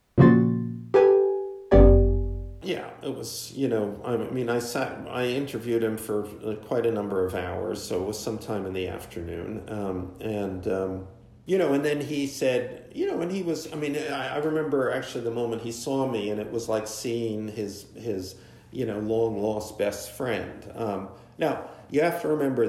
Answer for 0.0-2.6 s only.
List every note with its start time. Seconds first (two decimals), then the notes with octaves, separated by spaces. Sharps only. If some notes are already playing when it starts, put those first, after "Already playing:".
0.18 A#2 C#3 F3 F#4 C6 A6
0.94 G4 A4 B4 G#5
1.71 G1 F#2 B3 G4 D5 G#5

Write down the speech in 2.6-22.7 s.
yeah. It was, you know, I mean, I sat, I interviewed him for quite a number of hours, so it was sometime in the afternoon. Um, and, um, you know, and then he said, you know, and he was, I mean, I, I remember actually the moment he saw me, and it was like seeing his, his, you know, long lost best friend. Um, now, you have to remember